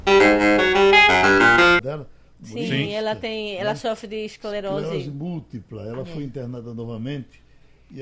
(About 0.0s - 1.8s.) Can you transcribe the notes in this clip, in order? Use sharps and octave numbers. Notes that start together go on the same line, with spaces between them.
G3
G#2
G#2
F#3
G3
G#4
F#2
G2
A#2
F3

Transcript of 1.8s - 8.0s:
dela? Sim, Sim. ela tem, ela sofre de Esclerose esclerose. múltipla. Ela foi internada novamente. E